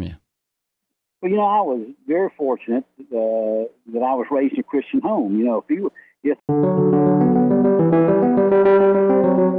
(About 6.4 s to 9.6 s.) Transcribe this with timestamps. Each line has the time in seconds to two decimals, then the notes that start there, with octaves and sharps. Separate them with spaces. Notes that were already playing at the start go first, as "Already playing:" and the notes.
6.49 D3
6.63 F#3
6.78 D3
6.92 D3
7.07 F#3
7.21 B3
7.35 B3
7.50 G3
7.64 G3
7.79 E3
7.93 E3
8.08 G3
8.22 B3
8.37 G3
8.52 G3
8.65 G3
8.80 G3
8.95 G3
9.09 C4
9.24 F#3
9.38 F#3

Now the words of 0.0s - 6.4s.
you. Well, you know, I was very fortunate uh, that I was raised in a Christian home. You know, if you if